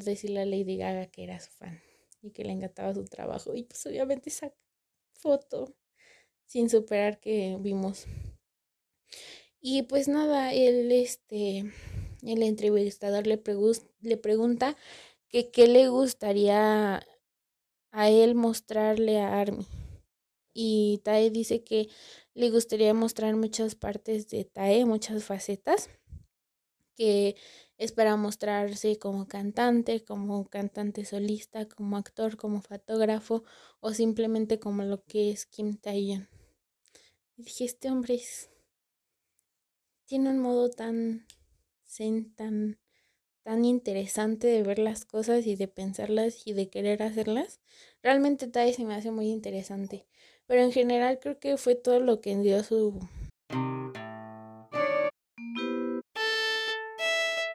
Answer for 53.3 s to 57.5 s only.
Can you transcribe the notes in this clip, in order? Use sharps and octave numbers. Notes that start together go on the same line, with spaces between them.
C3 D#3
A2
D#3 D4 C#5 D5
A#3
B3 E4 G4 B4 C5
A4
E5